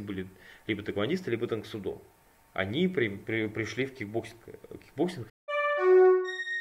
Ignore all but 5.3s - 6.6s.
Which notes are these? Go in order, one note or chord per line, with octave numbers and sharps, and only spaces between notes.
D5
F#4
A#6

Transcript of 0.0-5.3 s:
были либо тэквондисты, либо танксудо они при, при, пришли в кикбоксинг, кикбоксинг